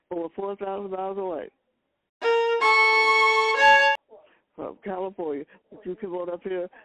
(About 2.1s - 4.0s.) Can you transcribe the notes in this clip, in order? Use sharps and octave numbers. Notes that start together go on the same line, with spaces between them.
A#4
A4 C#6
C#5 A5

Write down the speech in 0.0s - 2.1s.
over four thousand miles away